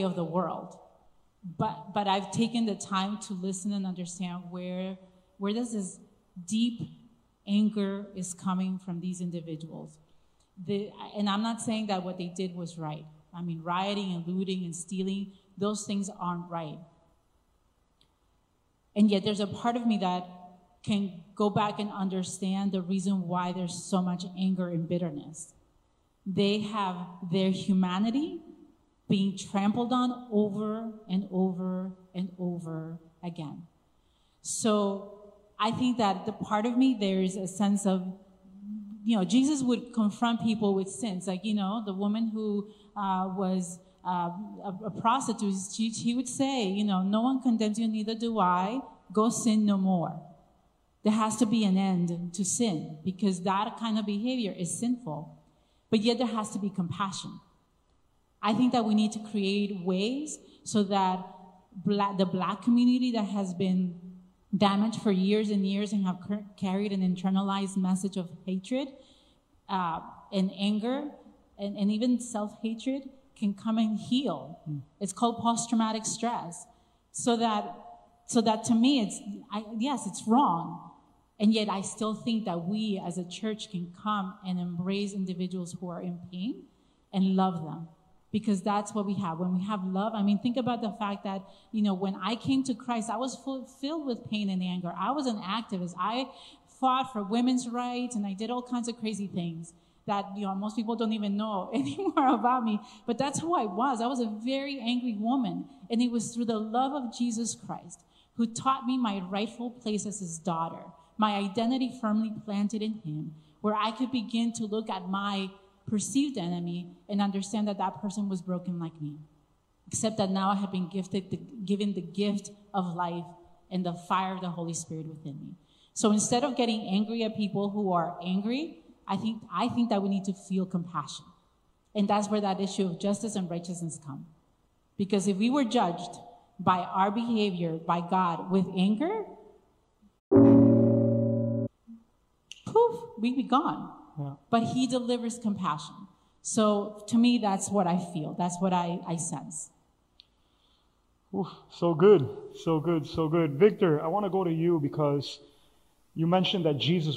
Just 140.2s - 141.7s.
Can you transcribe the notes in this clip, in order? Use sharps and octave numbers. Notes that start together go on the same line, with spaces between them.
A#2 G3 C#4 E4 G4